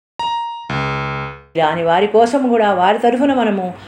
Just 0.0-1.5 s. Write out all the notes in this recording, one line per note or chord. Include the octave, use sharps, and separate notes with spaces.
A#5
C#2